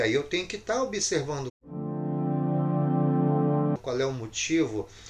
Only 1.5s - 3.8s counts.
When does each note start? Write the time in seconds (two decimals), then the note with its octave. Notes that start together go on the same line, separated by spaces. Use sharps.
1.67 D3 F3 A3 C4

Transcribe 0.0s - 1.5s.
aí eu tenho que estar tá observando